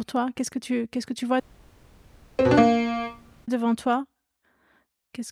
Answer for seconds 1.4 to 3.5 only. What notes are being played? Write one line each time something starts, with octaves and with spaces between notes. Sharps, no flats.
C4
B2
D4
A#3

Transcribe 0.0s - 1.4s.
toi? Qu'est-ce que tu qu'est-ce que tu vois